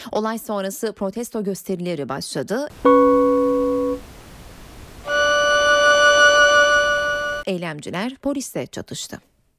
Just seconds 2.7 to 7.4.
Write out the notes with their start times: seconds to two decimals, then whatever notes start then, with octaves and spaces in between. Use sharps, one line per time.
2.85 C#4 B4 C#6
5.08 D5 F#6